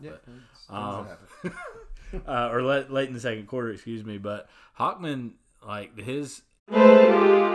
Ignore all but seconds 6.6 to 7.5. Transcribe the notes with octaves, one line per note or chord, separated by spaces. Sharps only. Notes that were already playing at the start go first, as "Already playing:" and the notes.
G#3 A3 B4 C5 A5
G#3 F4 G4 A4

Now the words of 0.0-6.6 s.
Yeah. But um, uh, or late, late in the second quarter, excuse me. But Hockman, like his